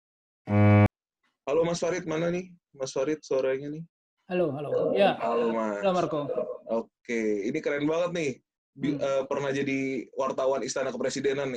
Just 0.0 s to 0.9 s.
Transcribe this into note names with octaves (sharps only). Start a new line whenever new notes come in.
G#2